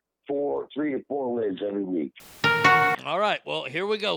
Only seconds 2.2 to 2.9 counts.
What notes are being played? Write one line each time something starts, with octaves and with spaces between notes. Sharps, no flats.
A#4
F#4